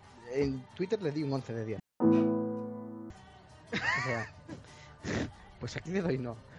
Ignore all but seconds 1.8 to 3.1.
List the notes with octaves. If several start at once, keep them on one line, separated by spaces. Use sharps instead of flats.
A2 E3 B3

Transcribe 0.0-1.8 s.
en Twitter le di un 11 de 10.